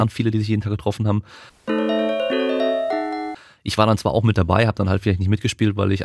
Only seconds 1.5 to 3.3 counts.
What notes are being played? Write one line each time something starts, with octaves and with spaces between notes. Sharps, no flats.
A3 D#4 A4 C5
C#5
E5
C#5
C#5
C5
C4 F#4 A4
C#5
D#5
E5
D#4 G#4 F#5
F#5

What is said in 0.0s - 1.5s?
waren viele, die sich jeden Tag getroffen haben.